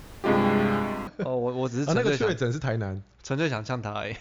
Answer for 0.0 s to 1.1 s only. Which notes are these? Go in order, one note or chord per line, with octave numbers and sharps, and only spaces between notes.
G2 C3 G#3 F4 G4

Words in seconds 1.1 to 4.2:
哦，我我只是、啊、那个确诊是台南，纯粹想呛他而已。